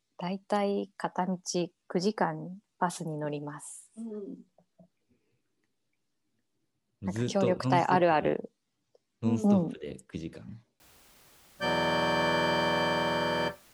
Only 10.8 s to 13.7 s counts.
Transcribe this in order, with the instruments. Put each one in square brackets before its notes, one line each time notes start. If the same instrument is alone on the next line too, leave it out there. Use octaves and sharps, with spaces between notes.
[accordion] E2 B2 F#3 D5 G6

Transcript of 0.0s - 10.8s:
だいたい片道 9時間バスに乗ります。うんなんか協力隊あるある。ノンストップで9時間。